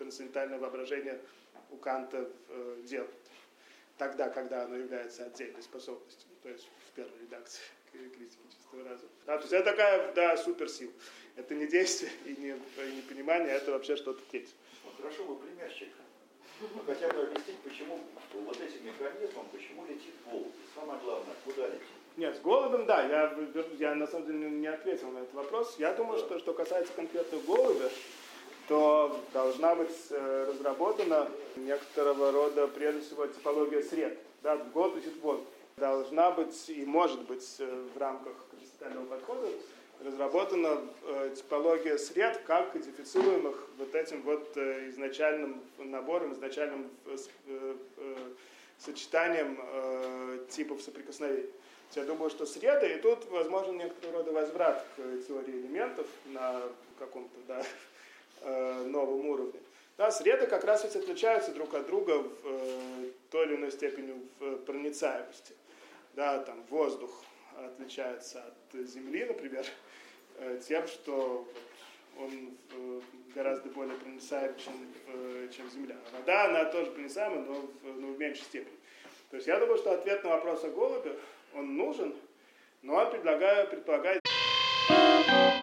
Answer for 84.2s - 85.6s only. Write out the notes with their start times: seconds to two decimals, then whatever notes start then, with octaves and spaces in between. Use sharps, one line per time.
84.26 B4 C5
84.90 D#4 E4 F#4 D#5 F5
85.28 F#3 B3 C#4 G5